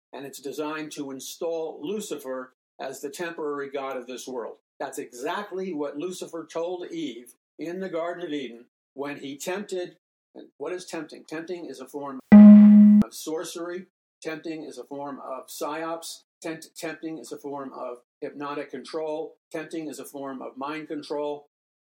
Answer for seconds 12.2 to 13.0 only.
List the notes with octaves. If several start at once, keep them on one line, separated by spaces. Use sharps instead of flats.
G#3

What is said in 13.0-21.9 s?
of sorcery, tempting is a form of psyops, Tempt- tempting is a form of hypnotic control, tempting is a form of mind control.